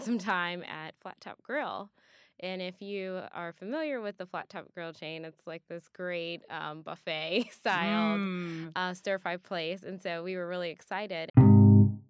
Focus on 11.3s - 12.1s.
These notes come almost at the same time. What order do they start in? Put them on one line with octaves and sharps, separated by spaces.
C3 E2 G#2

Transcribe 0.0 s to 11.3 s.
some time at Flat Top Grill. And if you are familiar with the Flat Top Grill chain, it's like this great um, buffet styled Mm. uh, stir fry place. And so we were really excited.